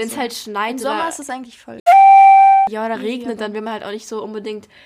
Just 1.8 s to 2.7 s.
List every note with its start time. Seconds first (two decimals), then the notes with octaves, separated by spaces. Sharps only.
1.87 F5
1.92 G5